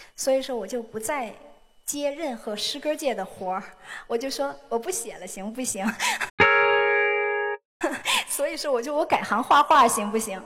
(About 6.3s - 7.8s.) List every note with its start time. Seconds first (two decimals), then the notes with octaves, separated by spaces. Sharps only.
6.40 G#4 A#4 C#5 E6 F6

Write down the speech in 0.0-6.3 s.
所以说，我就不再。接任何诗歌界的活儿，我就说我不写了，行不行？